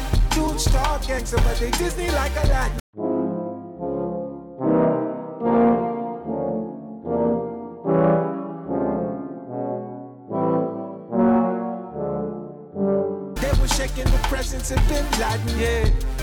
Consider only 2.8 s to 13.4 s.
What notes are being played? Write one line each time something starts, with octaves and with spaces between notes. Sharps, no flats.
G#2 F3 G#3 C4 E4
C#2 C#3 F3
C3 E3 G3 A#3 D#4
D2 C3 F3 A#3
D#2 D3 F3 A3 C#4
E2 C3 F3 A#3 D4
C#3 E3 G3
D2 C3 F3 G#3 C#4
B2 G#3 C#4 F#4
A2 E3 G3 C4 E4
A#2 F#3 A#3
D2 D3 F3 G#3
F#2 D3 G3